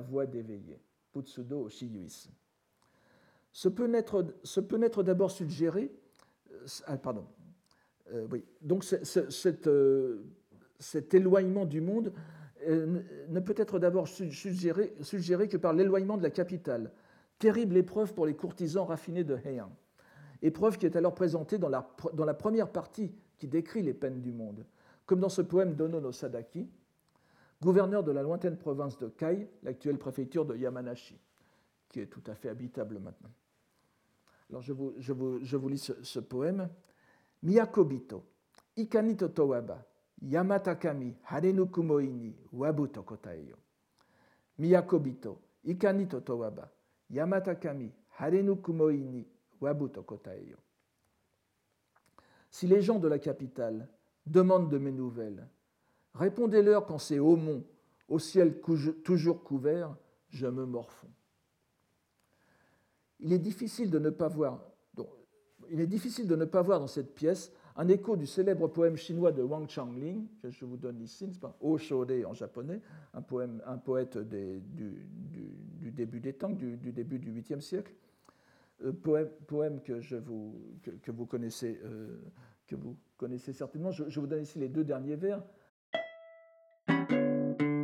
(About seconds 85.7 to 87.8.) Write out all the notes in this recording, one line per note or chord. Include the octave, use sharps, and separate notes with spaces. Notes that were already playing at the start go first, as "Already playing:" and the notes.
E5
E2 G3 C#4 F#5 B5
D3 B3 F4 C#5
D3